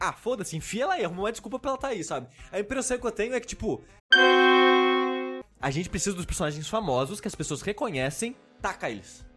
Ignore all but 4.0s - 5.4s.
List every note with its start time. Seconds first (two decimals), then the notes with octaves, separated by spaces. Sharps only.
4.12 C4 F#4 C5 G6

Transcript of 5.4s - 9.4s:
a gente precisa dos personagens famosos que as pessoas reconhecem, taca eles.